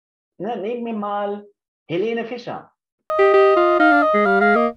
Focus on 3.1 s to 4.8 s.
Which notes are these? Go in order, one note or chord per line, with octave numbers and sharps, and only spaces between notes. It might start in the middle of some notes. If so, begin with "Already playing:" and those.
Already playing: D#5
G4
G4
F4
D#4 F5
D4
D#5
G#3
G3 F5
G#3 F5
A#3 D#5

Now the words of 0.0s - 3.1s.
na, nehmen wir mal Helene Fischer.